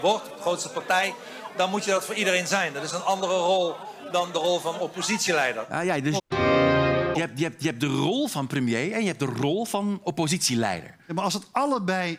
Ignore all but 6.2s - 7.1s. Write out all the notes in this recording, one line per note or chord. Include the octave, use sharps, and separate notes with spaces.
E2 C#3 F3 G4 C5 D#5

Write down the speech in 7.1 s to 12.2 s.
je, hebt, je, hebt, je hebt de rol van premier en je hebt de rol van oppositieleider. Ja, maar als het allebei